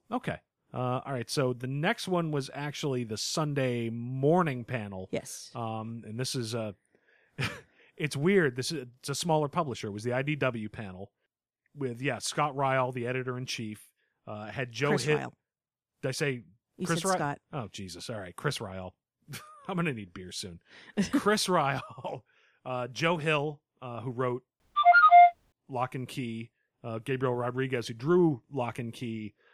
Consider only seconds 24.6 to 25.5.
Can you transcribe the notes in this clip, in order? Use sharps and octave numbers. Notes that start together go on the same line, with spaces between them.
D6
F5
F6
D#6
F5